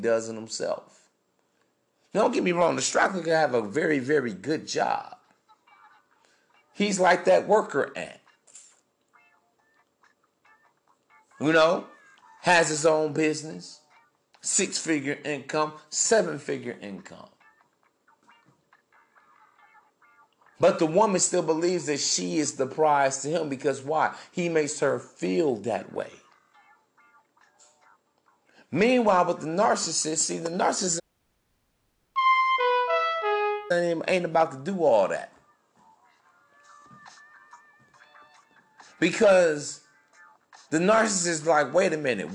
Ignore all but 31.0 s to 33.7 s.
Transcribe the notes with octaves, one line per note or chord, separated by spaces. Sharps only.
C6
B4
E5
G#4